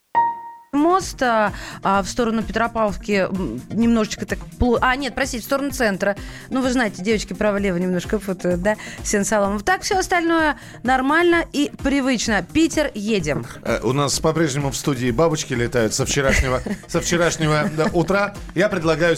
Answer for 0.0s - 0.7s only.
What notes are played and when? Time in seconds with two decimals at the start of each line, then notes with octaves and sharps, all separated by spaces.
0.15 A#5